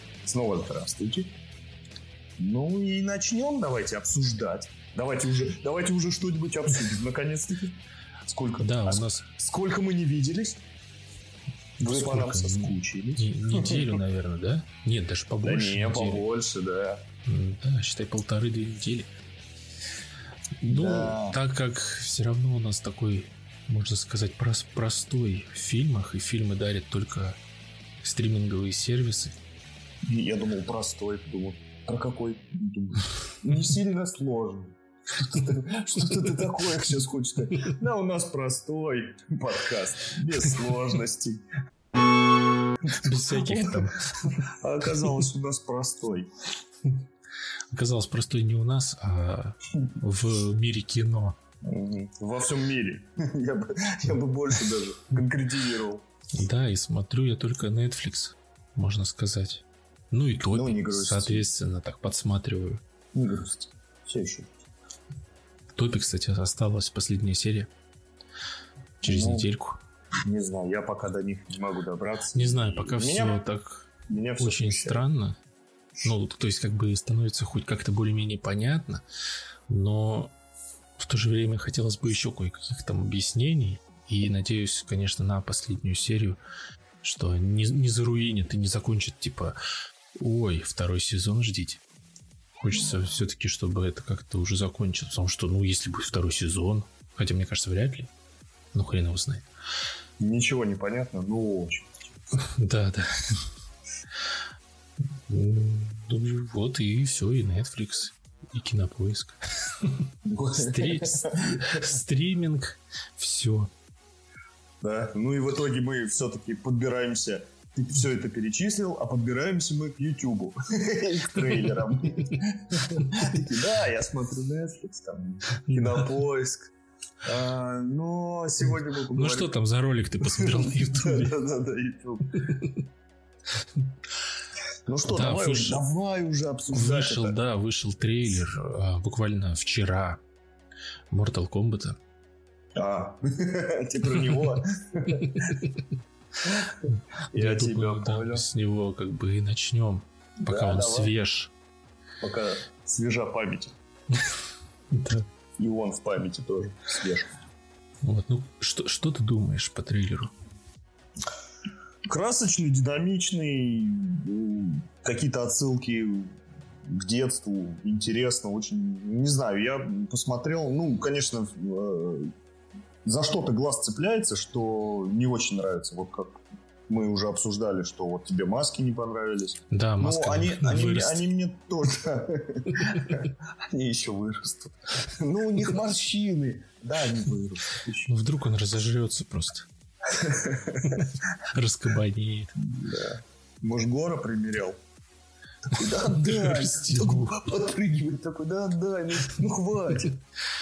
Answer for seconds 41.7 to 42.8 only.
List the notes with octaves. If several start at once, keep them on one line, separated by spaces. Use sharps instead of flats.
B2 A4 C#6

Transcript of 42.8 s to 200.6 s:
Без всяких там. А оказалось, у нас простой. Оказалось, простой не у нас, а в мире кино. Во всем мире. Я бы, я бы больше даже конкретизировал. Да, и смотрю я только Netflix, можно сказать. Ну и Ну, Топик, не грусти. соответственно, так подсматриваю. Не грусти. Все еще. Топик, кстати, осталась последняя серия. Через Ну, недельку. Не знаю, я пока до них не могу добраться. Не знаю, пока Меня- все так Меня всё очень смущает. странно. Ну, то есть, как бы становится хоть как-то более-менее понятно, но в то же время хотелось бы еще кое-каких там объяснений. И надеюсь, конечно, на последнюю серию, что не, не заруинит и не закончит, типа, ой, второй сезон ждите. Хочется все-таки, чтобы это как-то уже закончилось. Потому что, ну, если будет второй сезон, хотя, мне кажется, вряд ли. Ну, хрен его знает. Ничего не понятно, но очень. Да, да. М, ну, Вот и все, и Netflix, и Кинопоиск. Стриминг, все. Да. Ну и в итоге мы все-таки подбираемся. Ты все это перечислил, а подбираемся мы к Ютубу. И к трейлерам. Да, я смотрю Netflix, там, Кинопоиск. А, Но сегодня мы. Ну что там за ролик ты посмотрел на Ютубе? Да-да-да, YouTube. Ну что, Да, давай, слушай, уже- давай уже обсуждать Вышел, это. да, вышел трейлер а, буквально вчера Mortal Kombat. А, ты про него? Я тебя понял. С него как бы и начнем, пока он свеж. Пока свежа память. И он в памяти тоже свеж. Вот, ну, что, что ты думаешь по трейлеру? Красочный, динамичный, какие-то отсылки к детству, интересно, очень, не знаю, я посмотрел, ну, конечно, э, за что-то глаз цепляется, что не очень нравится, вот как мы уже обсуждали, что вот тебе маски не понравились. Да, Ну, маска они, они, вырастет. они мне тоже. Они еще вырастут. Ну, у них морщины. Да, они вырастут. Ну, вдруг он разожрется просто. Раскабанеет. Да. Может, Гора примерял? Такой, да. Такой подпрыгивает. Такой, да, да, ну, ну хватит.